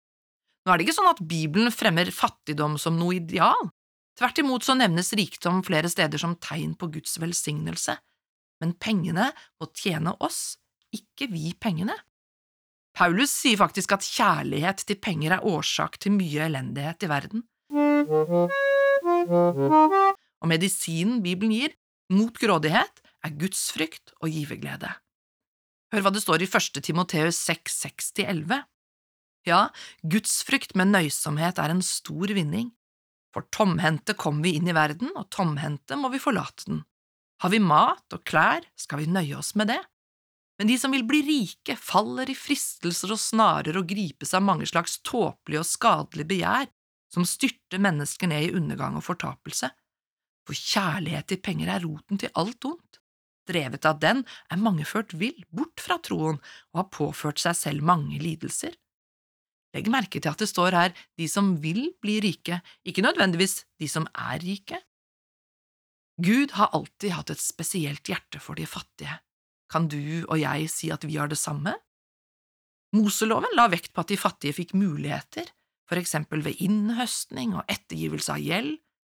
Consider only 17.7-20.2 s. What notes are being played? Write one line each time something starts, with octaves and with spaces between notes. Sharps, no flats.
D4
D#3
F3
C#5
F4
F3
C#3
D#4
G4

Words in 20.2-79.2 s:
og medisinen Bibelen gir mot grådighet, er gudsfrykt og giverglede. Hør hva det står i 1. Timoteus 6, 6–11. Ja, gudsfrykt med nøysomhet er en stor vinning, for tomhendte kom vi inn i verden, og tomhendte må vi forlate den. Har vi mat og klær, skal vi nøye oss med det. Men de som vil bli rike, faller i fristelser og snarer og gripes av mange slags tåpelige og skadelige begjær som styrter mennesker ned i undergang og fortapelse. For kjærlighet til penger er roten til alt ondt. Drevet av den er mange ført vill bort fra troen og har påført seg selv mange lidelser. Legg merke til at det står her de som vil bli rike, ikke nødvendigvis de som er rike. Gud har alltid hatt et spesielt hjerte for de fattige. Kan du og jeg si at vi har det samme? Moseloven la vekt på at de fattige fikk muligheter, for eksempel ved innhøstning og ettergivelse av gjeld,